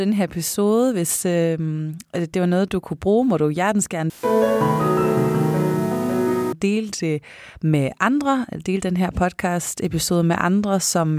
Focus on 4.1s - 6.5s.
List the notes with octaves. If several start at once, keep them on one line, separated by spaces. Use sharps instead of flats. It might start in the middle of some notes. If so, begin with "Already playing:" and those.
A3 B4
A3 C#5
D#3 B5
F#3 D#6
A3 E6
D#3
D#3
F#3
A2
B3
F#3
D#4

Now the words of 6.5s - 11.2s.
dele det med andre. Dele den her podcast-episode med andre, som,